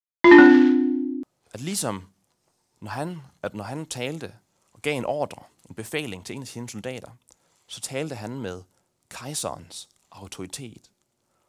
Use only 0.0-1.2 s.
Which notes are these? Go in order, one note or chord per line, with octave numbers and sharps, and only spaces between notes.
F4
D4
C4